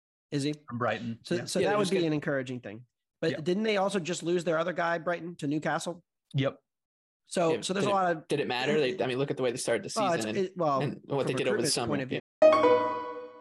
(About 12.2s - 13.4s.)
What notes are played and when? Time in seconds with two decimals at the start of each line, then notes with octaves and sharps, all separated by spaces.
12.42 D#5
12.53 C#6
12.63 B4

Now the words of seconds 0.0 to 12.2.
is he? from Brighton. So, Yeah. so Yeah, that would be gonna- an encouraging thing. But Yep. didn't they also just lose their other guy, Brighton, to Newcastle? Yep. So, Yeah, so there's did a lot of Did it matter? They, I mean, look at the way they started the well, season. it's, and it, well, and what they did over the summer, Point of yeah.